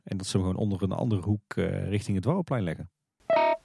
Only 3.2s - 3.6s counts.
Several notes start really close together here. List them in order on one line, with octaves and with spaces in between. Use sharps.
E5 D#5 A#5